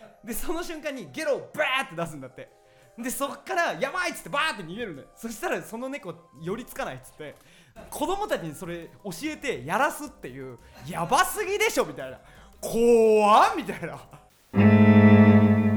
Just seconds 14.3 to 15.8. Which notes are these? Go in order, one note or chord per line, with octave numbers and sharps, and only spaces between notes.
G#2 A3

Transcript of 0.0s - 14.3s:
でその瞬間にゲロをバーって出すんだって。でそっからやばいっつってバーって逃げるのよ。そしたらその猫寄りつかないっつって。子供たちにそれ教えてやらすっていうやばすぎでしょみたいな。怖っみたいな。